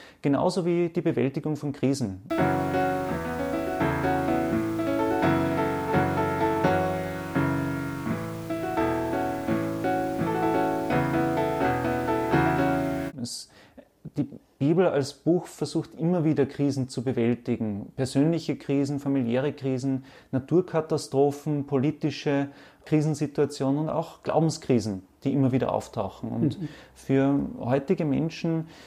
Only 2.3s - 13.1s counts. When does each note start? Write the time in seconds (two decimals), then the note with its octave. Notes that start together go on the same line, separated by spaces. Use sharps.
2.31 E4
2.38 F#2 C#3 E3 C#4 F#4
2.73 C#4 F#4
3.09 E2 E3
3.25 B3
3.39 C#4
3.53 E4
3.67 F#4
3.80 E2 C#3 E3 E4 A4
4.03 C#4 F#4
4.28 B3 E4
4.51 A2 E3
4.79 E4
4.87 C#4
4.99 A4
5.11 F#4
5.22 F#2 C#3 E3 B3 E4
5.57 E4 A4
5.88 A4
5.93 F#2 C#3 E3 C#4 F#4
6.17 E4 A4
6.41 E4 A4
6.64 F#2 E3 C#4 F#4
7.35 F#2 C#3 E3
8.06 A2 E3
8.50 E4
8.63 F#4
8.77 E2 B2 E4 A4
9.13 C#4 F#4
9.47 A2 E3 C#4
9.84 C#4 F#4
10.19 A2 E3
10.27 A4
10.34 F#4
10.42 E4 A4
10.54 C#4 F#4
10.90 E2 C#3 E3 B3 E4
11.13 B3 E4
11.37 E4 A4
11.60 E2 C#4 F#4
11.65 B2
11.84 B3 E4
12.08 E4 A4
12.31 E2 C#3 E3 F#4
12.46 E4
12.58 C#4 F#4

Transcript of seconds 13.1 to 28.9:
Es, die Bibel als Buch versucht immer wieder Krisen zu bewältigen. Persönliche Krisen, familiäre Krisen, Naturkatastrophen, politische Krisensituationen und auch Glaubenskrisen, die immer wieder auftauchen. Und mhm. für heutige Menschen,